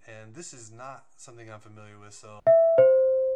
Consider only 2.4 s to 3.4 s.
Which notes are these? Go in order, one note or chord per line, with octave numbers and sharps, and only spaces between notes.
E5
C5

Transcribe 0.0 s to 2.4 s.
and this is not something I'm familiar with, so